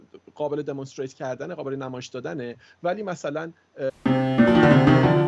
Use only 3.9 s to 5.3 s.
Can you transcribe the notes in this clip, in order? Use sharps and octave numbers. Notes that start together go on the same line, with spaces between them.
C3
A#2
F3
D#3
D3
C3
C3 D#3
D3 F3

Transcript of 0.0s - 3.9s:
قابل دمونستریت کردن قابل نمایش دادنه ولی مثلا